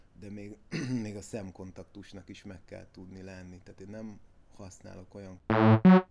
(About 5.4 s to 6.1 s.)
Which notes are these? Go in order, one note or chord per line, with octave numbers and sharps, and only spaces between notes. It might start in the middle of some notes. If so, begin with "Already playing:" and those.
A2
F#3